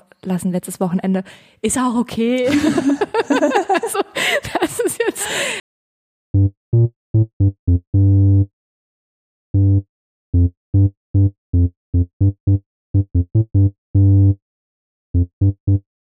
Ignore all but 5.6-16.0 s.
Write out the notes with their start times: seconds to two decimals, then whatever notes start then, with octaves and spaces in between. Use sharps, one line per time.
6.34 G2
6.73 A#2
7.14 A2
7.40 G2
7.67 F2
7.94 G2
9.54 G2
10.34 F2
10.74 G2
11.14 G2
11.53 F2
11.94 F2
12.21 G2
12.47 G2
12.94 G2
13.15 F2
13.35 A2
13.54 G2
13.95 G2
15.14 F2
15.41 G2
15.67 G2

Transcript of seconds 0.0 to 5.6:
lassen letztes Wochenende, ist auch okay. also, das ist jetzt,